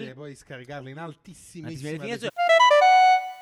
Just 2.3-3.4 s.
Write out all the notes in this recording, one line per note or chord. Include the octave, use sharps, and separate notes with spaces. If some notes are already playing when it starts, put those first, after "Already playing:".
F5
E5
B5
D5
F#5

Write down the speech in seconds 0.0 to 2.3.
potete Poi scaricarli in Altissima definizione.